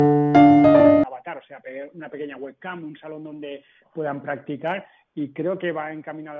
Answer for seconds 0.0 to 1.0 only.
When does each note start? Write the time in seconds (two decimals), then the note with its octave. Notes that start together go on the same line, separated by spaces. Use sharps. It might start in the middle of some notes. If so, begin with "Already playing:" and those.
Already playing: D3
0.35 D4 F5
0.64 D#5
0.75 D5
0.79 D4
0.84 D#5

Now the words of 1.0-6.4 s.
avatar, o sea, una pequeña webcam, un salón donde puedan practicar y creo que va encaminado